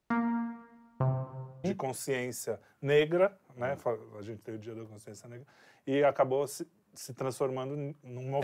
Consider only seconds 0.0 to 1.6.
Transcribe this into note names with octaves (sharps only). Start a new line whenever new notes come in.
A#3
C3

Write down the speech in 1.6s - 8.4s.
de consciência negra, né? Fa- A gente tem o Dia da Consciência Negra, e acabou se, se transformando num movimento...